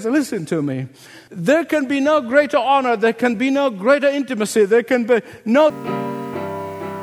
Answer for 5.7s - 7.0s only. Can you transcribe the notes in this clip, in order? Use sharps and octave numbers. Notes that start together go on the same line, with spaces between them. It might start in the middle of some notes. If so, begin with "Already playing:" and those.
Already playing: C#3 G3 A#3
C#3 G3 A#3
G2 E3 G3
E3 G3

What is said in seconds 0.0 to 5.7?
Listen to me. There can be no greater honor, there can be no greater intimacy, there can be no